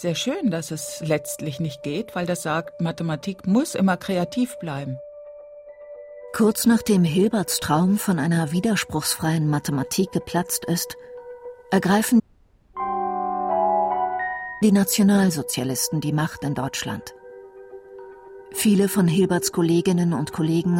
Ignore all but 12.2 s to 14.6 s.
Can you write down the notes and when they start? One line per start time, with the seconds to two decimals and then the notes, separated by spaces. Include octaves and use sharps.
12.77 G3 D4 F#4 G5 C6
13.49 E5 G#5 B5
13.91 F#5 B5
14.19 A#6